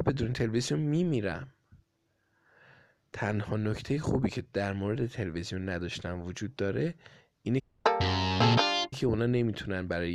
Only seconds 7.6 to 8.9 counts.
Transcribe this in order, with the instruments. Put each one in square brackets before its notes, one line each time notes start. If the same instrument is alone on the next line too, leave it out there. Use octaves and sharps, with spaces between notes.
[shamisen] G3 A#3 A4
[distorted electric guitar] F#2
[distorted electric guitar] A#2 F#4 [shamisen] C4 G#4 A4
[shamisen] G3 D4 [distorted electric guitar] F4